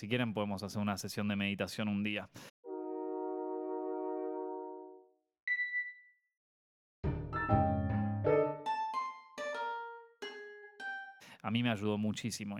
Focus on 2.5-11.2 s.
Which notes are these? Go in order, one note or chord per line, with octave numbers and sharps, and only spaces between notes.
D#4 F#4 A#4
B6
D1 D#3 D4
E6 A6
F2 G#2 C#3 C#4 D#5 G5
G#2 G#3
D3 D4 A4 D#5
A5
C6
D5
A#4
G#4
G5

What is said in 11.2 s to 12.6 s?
A mí me ayudó muchísimo.